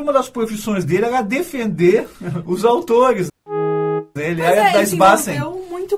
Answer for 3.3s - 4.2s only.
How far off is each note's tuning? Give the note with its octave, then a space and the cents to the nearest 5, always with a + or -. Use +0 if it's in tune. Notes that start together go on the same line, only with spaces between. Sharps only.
D#3 +35 G#4 +0